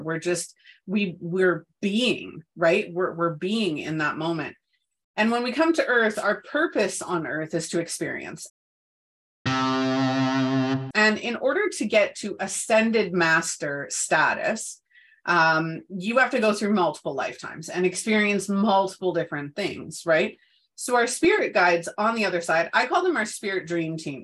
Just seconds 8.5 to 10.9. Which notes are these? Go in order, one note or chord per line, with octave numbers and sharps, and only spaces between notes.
C3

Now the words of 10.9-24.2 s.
And in order to get to ascended master status, um, you have to go through multiple lifetimes and experience multiple different things, right? So our spirit guides on the other side, I call them our spirit dream team